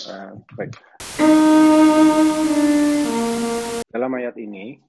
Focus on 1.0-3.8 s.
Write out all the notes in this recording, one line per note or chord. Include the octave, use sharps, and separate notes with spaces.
D#4
D4
A#3
A#3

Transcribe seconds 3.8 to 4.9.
Dalam ayat ini